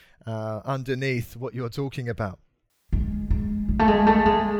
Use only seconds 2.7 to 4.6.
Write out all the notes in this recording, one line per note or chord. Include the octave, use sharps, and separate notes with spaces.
G#3
G#3
G#3
A3
G#3
A3
G#3